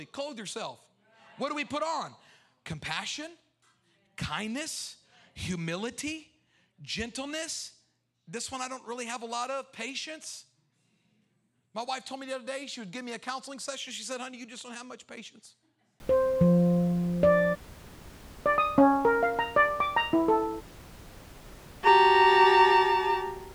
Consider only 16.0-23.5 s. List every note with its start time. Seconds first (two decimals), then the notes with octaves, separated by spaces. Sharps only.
16.09 C5
16.41 F3
17.23 D5
18.46 D5
18.58 D#6
18.78 C#4
19.05 A#4
19.23 F5
19.39 A#5
19.56 D5
19.80 D6
19.96 A#5
20.13 E4
20.28 A4
21.83 F#4 G4 A5 A#5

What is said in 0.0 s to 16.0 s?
Clothe yourself. What do we put on? Compassion, kindness, humility, gentleness. This one I don't really have a lot of. Patience. My wife told me the other day she would give me a counseling session. She said, honey, you just don't have much patience.